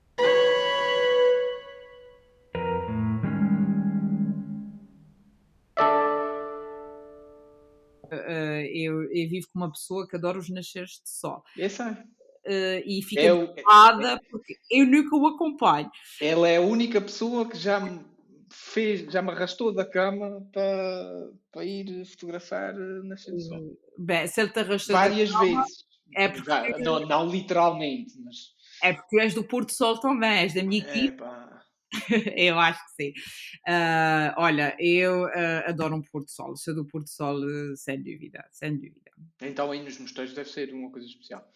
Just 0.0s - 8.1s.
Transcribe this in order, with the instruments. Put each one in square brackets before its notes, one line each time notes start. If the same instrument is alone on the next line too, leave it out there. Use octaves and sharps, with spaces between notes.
[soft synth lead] B4 [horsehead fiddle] C#5 B5
[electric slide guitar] F2 A#4 B4 A#5
A2
D#3 G3 G#3 C#4
[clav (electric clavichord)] D4 A4 D5 E5